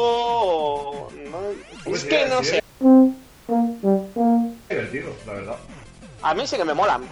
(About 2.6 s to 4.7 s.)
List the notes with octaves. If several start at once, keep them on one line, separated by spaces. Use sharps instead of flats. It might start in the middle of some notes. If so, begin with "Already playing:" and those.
C4
A#3
G3
A#3